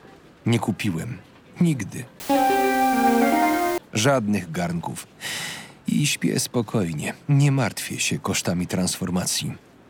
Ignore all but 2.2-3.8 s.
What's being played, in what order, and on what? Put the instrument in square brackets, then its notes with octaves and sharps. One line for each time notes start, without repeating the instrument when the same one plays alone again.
[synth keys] C#4 [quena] G#5
[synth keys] C4 [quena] G5
[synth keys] G4
G4
A#3
A#3
[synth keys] C#4 [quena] F5
[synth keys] D#4
F4
D#4